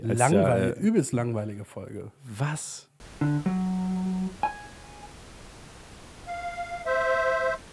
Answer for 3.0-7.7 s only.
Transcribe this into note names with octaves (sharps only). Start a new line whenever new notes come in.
D3
F#3
G#5
F5
C5 E5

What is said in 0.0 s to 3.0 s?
Langweilig, der, äh, übelst langweilige Folge. was?